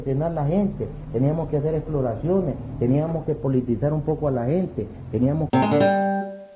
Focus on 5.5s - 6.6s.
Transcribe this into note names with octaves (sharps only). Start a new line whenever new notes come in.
C3
G#3
D3
G3